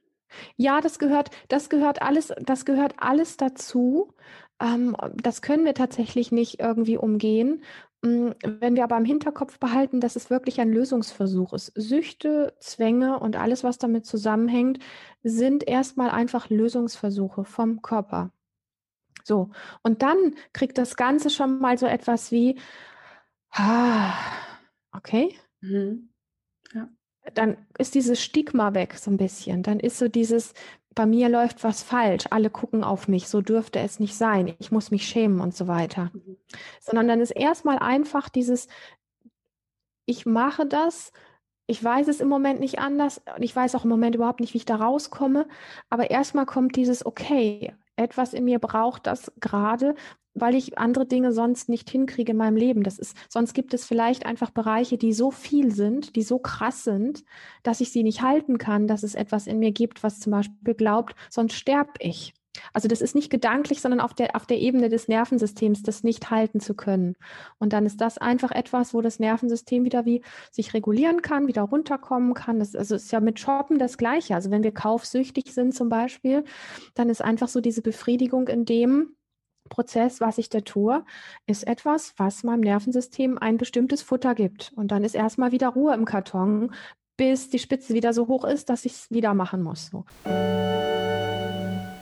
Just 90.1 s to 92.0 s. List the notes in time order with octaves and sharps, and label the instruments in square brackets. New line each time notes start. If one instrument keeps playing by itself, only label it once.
[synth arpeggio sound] G#2 F#3 [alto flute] A4 [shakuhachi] D5 [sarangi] F#5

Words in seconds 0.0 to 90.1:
Ja, das gehört, das gehört alles, das gehört alles dazu. Ähm, das können wir tatsächlich nicht irgendwie umgehen. Mm, wenn wir aber im Hinterkopf behalten, dass es wirklich ein Lösungsversuch ist. Süchte, Zwänge und alles, was damit zusammenhängt, sind erstmal einfach Lösungsversuche vom Körper. So. Und dann kriegt das Ganze schon mal so etwas wie, ah, okay. Mhm. Ja. Dann ist dieses Stigma weg so ein bisschen. Dann ist so dieses, bei mir läuft was falsch, alle gucken auf mich, so dürfte es nicht sein, ich muss mich schämen und so weiter. Mhm. Sondern dann ist erstmal einfach dieses, ich mache das, ich weiß es im Moment nicht anders und ich weiß auch im Moment überhaupt nicht, wie ich da rauskomme, aber erstmal kommt dieses, okay, etwas in mir braucht das gerade weil ich andere Dinge sonst nicht hinkriege in meinem Leben. Das ist, sonst gibt es vielleicht einfach Bereiche, die so viel sind, die so krass sind, dass ich sie nicht halten kann, dass es etwas in mir gibt, was zum Beispiel glaubt, sonst sterb ich. Also das ist nicht gedanklich, sondern auf der, auf der Ebene des Nervensystems, das nicht halten zu können. Und dann ist das einfach etwas, wo das Nervensystem wieder wie sich regulieren kann, wieder runterkommen kann. Das also ist ja mit Shoppen das Gleiche. Also wenn wir kaufsüchtig sind zum Beispiel, dann ist einfach so diese Befriedigung in dem, Prozess, was ich da tue, ist etwas, was meinem Nervensystem ein bestimmtes Futter gibt. Und dann ist erstmal wieder Ruhe im Karton, bis die Spitze wieder so hoch ist, dass ich es wieder machen muss.